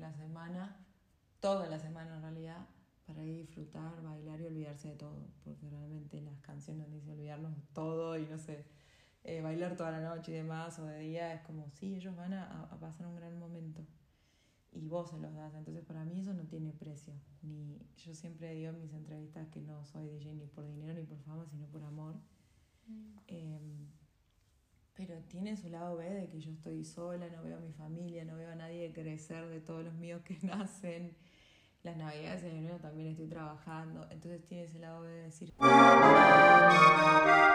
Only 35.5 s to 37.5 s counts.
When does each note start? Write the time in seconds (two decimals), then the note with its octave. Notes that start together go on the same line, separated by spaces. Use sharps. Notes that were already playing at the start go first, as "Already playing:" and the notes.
35.61 C3 A#3 C#4 D6
36.00 G2 D#3 A3 E4 G#4
36.13 F3 D5 G5
36.69 D#3 C#6 D#6
36.95 D#4 D#6
37.25 G4 F5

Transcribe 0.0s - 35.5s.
la semana, toda la semana en realidad, para ir a disfrutar, bailar y olvidarse de todo, porque realmente las canciones dicen olvidarnos de todo y no sé, eh, bailar toda la noche y demás o de día, es como, sí, ellos van a, a pasar un gran momento y vos se los das. Entonces para mí eso no tiene precio. Ni, yo siempre digo en mis entrevistas que no soy DJ ni por dinero ni por fama, sino por amor. Mm. Em, pero tiene su lado B de que yo estoy sola, no veo a mi familia, no veo a nadie crecer de todos los míos que nacen. Las navidades en enero también estoy trabajando. Entonces tiene ese lado B de decir,